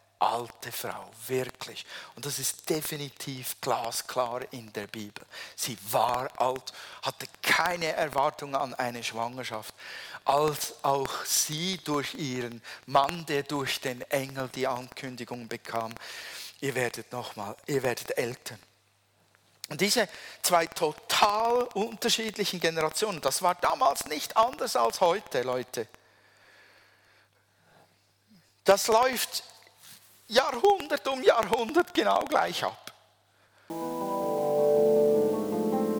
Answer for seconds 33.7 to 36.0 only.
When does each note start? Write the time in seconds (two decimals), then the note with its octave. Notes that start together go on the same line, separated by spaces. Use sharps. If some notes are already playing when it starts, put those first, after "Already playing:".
Already playing: E3 D#4
33.81 B3
34.01 G3
34.20 D3
34.38 D3
34.58 A3
34.77 F3
34.96 D4
35.14 G#2
35.33 A3
35.52 F3
35.72 C4